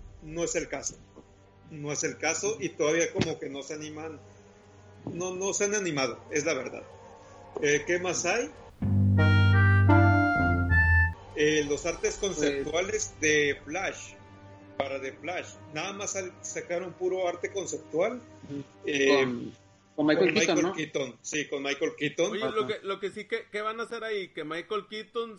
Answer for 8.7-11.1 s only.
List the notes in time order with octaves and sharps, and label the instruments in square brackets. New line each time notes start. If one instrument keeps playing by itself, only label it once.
[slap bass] G2 G3 B3
[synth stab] D#3 [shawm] A#4
[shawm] G4
[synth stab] D4 E4 [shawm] F5
[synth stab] G1 F2
[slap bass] E2 [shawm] A5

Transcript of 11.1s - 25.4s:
Eh, los artes conceptuales de Flash, para de Flash. Nada más sacaron puro arte conceptual. eh, con, con Michael con Keaton, ¿no? Keaton, Sí, con Michael Keaton. Oye, lo que, lo que sí que, que van a hacer ahí, que Michael Keaton